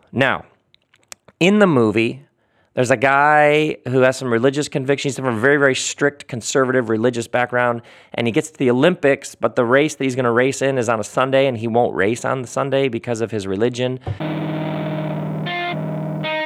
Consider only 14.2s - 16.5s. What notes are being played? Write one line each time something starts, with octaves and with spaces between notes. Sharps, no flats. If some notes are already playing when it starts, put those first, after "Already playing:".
Already playing: G2 D#3
F4
D#4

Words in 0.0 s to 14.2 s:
now in the movie there's a guy who has some religious convictions. From a very, very strict conservative religious background, and he gets to the Olympics, but the race that he's going to race in is on a Sunday, and he won't race on the Sunday because of his religion.